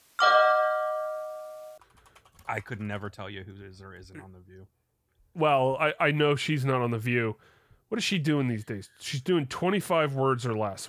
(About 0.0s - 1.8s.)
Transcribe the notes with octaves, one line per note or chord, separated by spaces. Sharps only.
D#5 F#5 D6 F6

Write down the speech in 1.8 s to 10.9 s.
I could never tell you who is or isn't on the View. Well, I, I know she's not on the View. What is she doing these days? She's doing twenty five words or less.